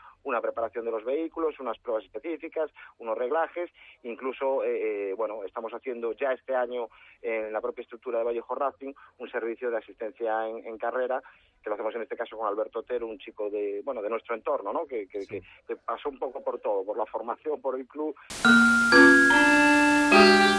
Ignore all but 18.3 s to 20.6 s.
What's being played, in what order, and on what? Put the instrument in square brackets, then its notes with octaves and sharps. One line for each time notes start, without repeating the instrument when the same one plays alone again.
[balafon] A#3 [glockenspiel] F6
[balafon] C#4 F4 B4 [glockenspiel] G#6
[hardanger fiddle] D4 [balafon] A#5
[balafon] G#3 F#4 [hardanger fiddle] G4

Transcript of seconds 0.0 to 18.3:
una preparación de los vehículos, unas pruebas específicas, unos reglajes, incluso, eh, eh, bueno, estamos haciendo ya este año en la propia estructura de Vallejo Racing un servicio de asistencia en carrera que lo hacemos en este caso con Alberto Otero, un chico de, bueno, de nuestro entorno, ¿no? Que, que, pasó un poco por todo, por la formación, por el club